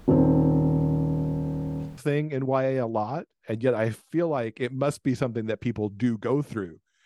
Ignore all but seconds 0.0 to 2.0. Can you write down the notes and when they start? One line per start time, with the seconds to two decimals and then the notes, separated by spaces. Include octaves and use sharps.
0.08 D#1 D#3 C4